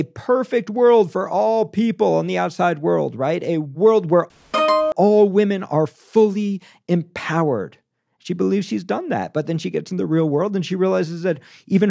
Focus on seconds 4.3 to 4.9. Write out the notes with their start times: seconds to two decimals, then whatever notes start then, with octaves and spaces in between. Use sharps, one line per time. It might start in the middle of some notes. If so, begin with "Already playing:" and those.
4.54 C5 D#5 D#6
4.58 D#4
4.68 C6